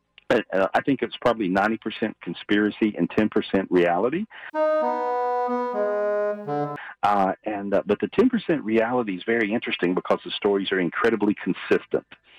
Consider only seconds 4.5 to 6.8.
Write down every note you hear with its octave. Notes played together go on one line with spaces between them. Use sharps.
D#4
B3
B3
G#3
D3